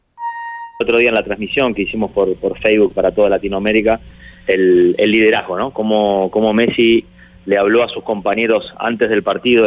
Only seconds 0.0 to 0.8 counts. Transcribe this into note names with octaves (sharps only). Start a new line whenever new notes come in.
A#5